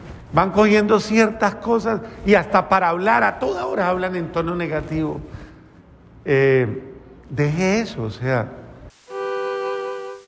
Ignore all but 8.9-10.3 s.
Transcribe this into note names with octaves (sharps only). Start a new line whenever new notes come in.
G4 B4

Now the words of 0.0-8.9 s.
Van cogiendo ciertas cosas y hasta para hablar a toda hora hablan en tono negativo. Eh, deje eso, o sea,